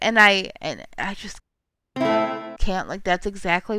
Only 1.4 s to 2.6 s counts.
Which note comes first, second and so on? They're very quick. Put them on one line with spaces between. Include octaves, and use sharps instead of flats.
C4 E4 A3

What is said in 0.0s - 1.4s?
and I and I just